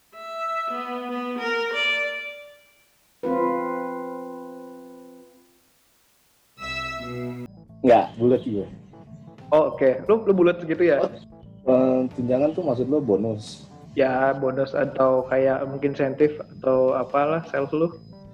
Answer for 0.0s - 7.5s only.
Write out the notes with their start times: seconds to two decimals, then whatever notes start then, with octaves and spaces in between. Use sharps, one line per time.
0.14 E5
0.71 B3
1.09 B3
1.38 A#4
1.73 D5
3.23 C4 F4 B4
6.59 C2 E5 E6 B6
6.99 B2